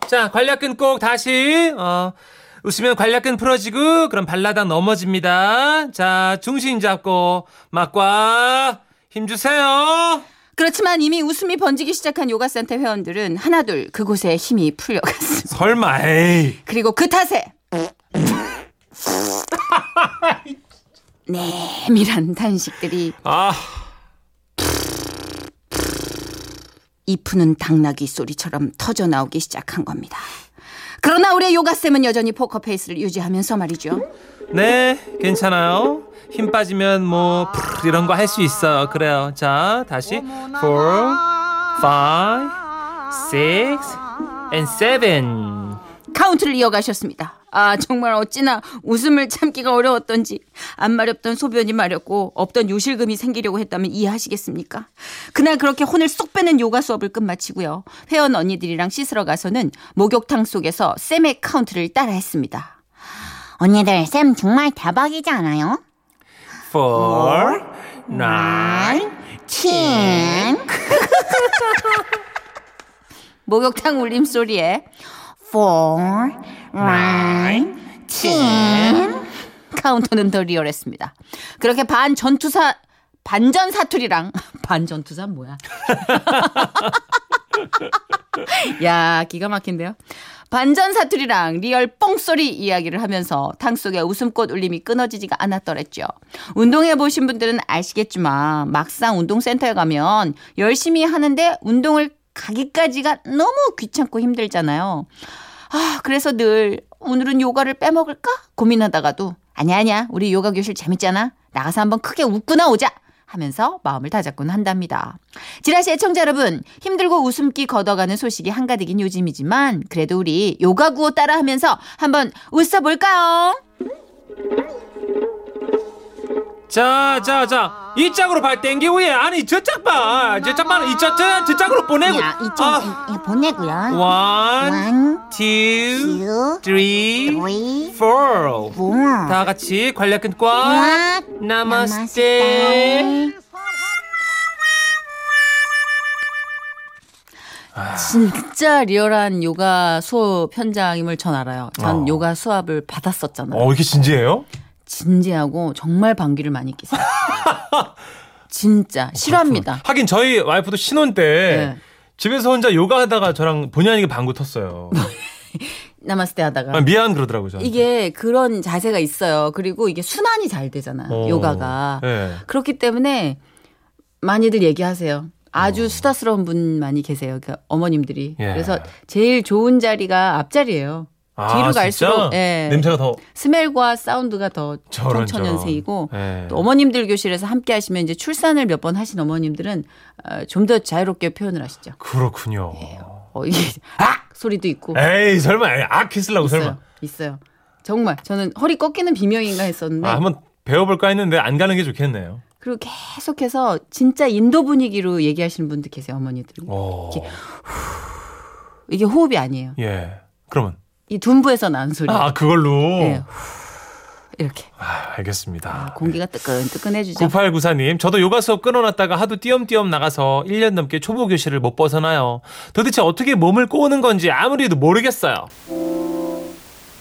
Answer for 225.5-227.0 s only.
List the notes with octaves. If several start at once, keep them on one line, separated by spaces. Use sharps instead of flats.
F3 C4 D4 E4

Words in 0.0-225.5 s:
자, 관략근 꼭 다시, 어, 웃으면 관략근 풀어지고, 그럼 발라당 넘어집니다. 자, 중심 잡고, 막과, 힘 주세요. 그렇지만 이미 웃음이 번지기 시작한 요가센터 회원들은 하나둘 그곳에 힘이 풀려갔습니다. 설마, 에이. 그리고 그 탓에 내밀한 단식들이 아, 이 푸는 당나귀 소리처럼 터져 나오기 시작한 겁니다. 그러나 우리의 요가쌤은 여전히 포커페이스를 유지하면서 말이죠. 네, 괜찮아요. 힘 빠지면 뭐, 이런 거 할 수 있어요. 그래요. 자, 다시. 4, 5, 6, and 7. 카운트를 이어가셨습니다. 아 정말 어찌나 웃음을 참기가 어려웠던지 안 마렵던 소변이 마렵고 없던 요실금이 생기려고 했다면 이해하시겠습니까? 그날 그렇게 혼을 쏙 빼는 요가 수업을 끝마치고요. 회원 언니들이랑 씻으러 가서는 목욕탕 속에서 쌤의 카운트를 따라했습니다. 언니들, 쌤 정말 대박이지 않아요? 4, 9, 친. 목욕탕 울림 소리에 four, nine, ten. 카운터는 더 리얼했습니다. 그렇게 반 전투사 반전 사투리랑 반 전투사 뭐야? 야 기가 막힌데요. 반전 사투리랑 real 뽕소리 이야기를 하면서 탕 속에 웃음꽃 울림이 끊어지지가 않았더랬죠. 운동해 보신 분들은 아시겠지만 막상 운동센터에 가면 열심히 하는데 운동을 가기까지가 너무 귀찮고 힘들잖아요. 아, 그래서 늘 오늘은 요가를 빼먹을까 고민하다가도 아니야 아니야 우리 요가 교실 재밌잖아 나가서 한번 크게 웃고 나오자 하면서 마음을 다잡곤 한답니다. 지라시 애청자 여러분 힘들고 웃음기 걷어가는 소식이 한가득인 요즘이지만 그래도 우리 요가 구호 따라하면서 한번 웃어볼까요? 자, 자, 자. 이 짝으로 발 땡기고 예. 아니, 저 짝발. 저 짝발은 이 짝, 저, 저 짝으로 보내고. 야, 이쪽 아, 이- 이 보내고요. one, two, two, three, three, four. 다 같이 관략근 꽉. 꽉. 나마스테. 진짜 리얼한 요가 수업 현장임을 전 알아요. 전 어. 요가 수업을 받았었잖아요. 어, 이렇게 진지해요? 진지하고 정말 방귀를 많이 끼세요. 진짜 싫어합니다. 하긴 저희 와이프도 신혼 때 네. 집에서 혼자 요가 하다가 저랑 본의 아니게 방구 텄어요. 나마스테 하다가 아, 미안 그러더라고요. 저한테. 이게 그런 자세가 있어요. 그리고 이게 순환이 잘 되잖아요. 어. 요가가 네. 그렇기 때문에 많이들 얘기하세요. 아주 어. 수다스러운 분 많이 계세요. 그 어머님들이. 예. 그래서 제일 좋은 자리가 앞자리예요. 아, 뒤로? 갈수록 예. 냄새가 더 스멜과 사운드가 더 저런, 청천연색이고. 예. 또 어머님들 교실에서 함께 하시면 이제 출산을 몇 번 하신 어머님들은 어, 좀더 자유롭게 표현을 하시죠. 그렇군요. 어, 이게 악 소리도 있고 에이 설마 악 했으려고 있어요. 설마. 있어요. 정말 저는 허리 꺾이는 비명인가 했었는데 아, 한번 배워볼까 했는데 안 가는 게 좋겠네요. 그리고 계속해서 진짜 인도 분위기로 얘기하시는 분들 계세요 어머니들. 오. 이게 호흡이 아니에요. 예. 그러면 이 둔부에서 나는 소리. 아 그걸로. 네. 이렇게 아, 알겠습니다. 공기가 뜨끈뜨끈해지죠. 9894님, 저도 요가 수업 끊어놨다가 하도 띄엄띄엄 나가서 1년 넘게 초보 교실을 못 벗어나요. 도대체 어떻게 몸을 꼬는 건지 아무리도 모르겠어요.